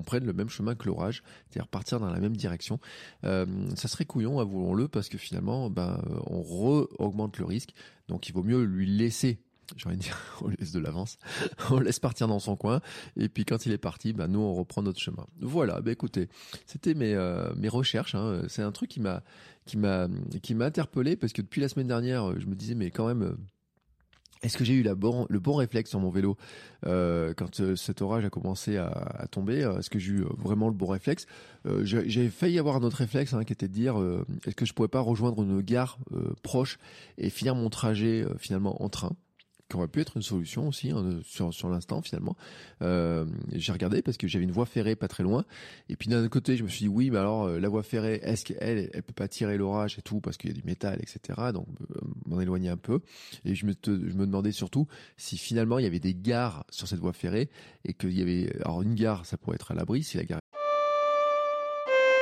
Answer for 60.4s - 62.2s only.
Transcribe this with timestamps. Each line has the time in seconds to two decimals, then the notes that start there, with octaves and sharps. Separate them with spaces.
60.57 D5
61.88 C5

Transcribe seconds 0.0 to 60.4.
prenne le même chemin que l'orage, c'est-à-dire partir dans la même direction. Euh, ça serait couillon, avouons-le, parce que finalement, ben, on re-augmente le risque. Donc il vaut mieux lui laisser j'ai envie de dire, on laisse de l'avance, on laisse partir dans son coin, et puis quand il est parti, bah nous on reprend notre chemin. Voilà, bah écoutez, c'était mes euh, mes recherches. Hein. C'est un truc qui m'a qui m'a qui m'a interpellé parce que depuis la semaine dernière, je me disais mais quand même. est-ce que j'ai eu la bon, le bon réflexe sur mon vélo euh, quand euh, cet orage a commencé à, à tomber Est-ce que j'ai eu vraiment le bon réflexe? Euh, J'ai failli avoir un autre réflexe hein, qui était de dire est-ce que je pourrais pas rejoindre une gare proche et finir mon trajet finalement en train? Qui aurait pu être une solution aussi hein, sur, sur l'instant finalement. Euh, j'ai regardé parce que j'avais une voie ferrée pas très loin. Et puis d'un côté, je me suis dit oui, mais alors euh, la voie ferrée, est-ce qu'elle, elle peut pas tirer l'orage et tout parce qu'il y a du métal, etc. Donc euh, m'en éloigner un peu. Et je me, je me demandais surtout si finalement il y avait des gares sur cette voie ferrée et qu'il y avait alors une gare, ça pourrait être à l'abri si la gare